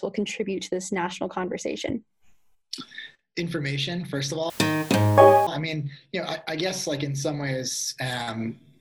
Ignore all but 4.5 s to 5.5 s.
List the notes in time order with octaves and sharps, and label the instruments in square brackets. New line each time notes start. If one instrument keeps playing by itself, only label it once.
[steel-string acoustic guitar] D#3
E2 G#2
[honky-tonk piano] G4 D#5 G#5 [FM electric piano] C#5